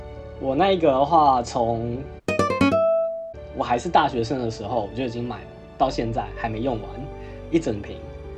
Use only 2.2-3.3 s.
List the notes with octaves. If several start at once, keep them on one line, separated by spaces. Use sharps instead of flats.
D#5
D5
C5
C#4
E5